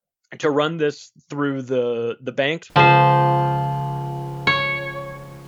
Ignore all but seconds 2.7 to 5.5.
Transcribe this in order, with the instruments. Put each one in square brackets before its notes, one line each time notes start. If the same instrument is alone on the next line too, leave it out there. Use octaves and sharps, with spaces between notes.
[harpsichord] C#2 [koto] F3 C5
[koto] C#5